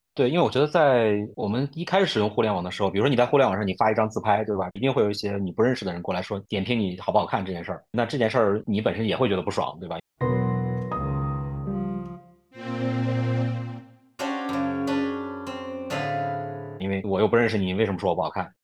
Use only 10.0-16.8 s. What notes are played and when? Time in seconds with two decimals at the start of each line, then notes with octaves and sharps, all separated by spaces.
10.21 E1 E3 F#3 B3 B4 C6 A#6
10.92 C#2 D#3 D#6
11.67 F3 G3
12.50 A#2 C4
14.19 C#4 D4 F#4 G4 C5 C#5
14.49 F#2 C#3
14.87 C#4 D4 B4
15.47 C4
15.90 A2 D3 G#4 B4 F5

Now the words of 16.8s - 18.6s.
因为我又不认识你，为什么说我不好看？